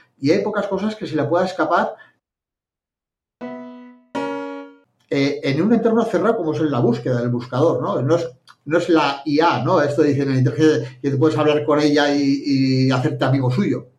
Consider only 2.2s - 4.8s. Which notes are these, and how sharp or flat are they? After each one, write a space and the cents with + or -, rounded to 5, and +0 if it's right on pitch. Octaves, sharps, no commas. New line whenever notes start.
B3 +0 E5 -25
C#4 +20 A#4 +15 A#5 +45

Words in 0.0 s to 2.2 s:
y hay pocas cosas que se le pueda escapar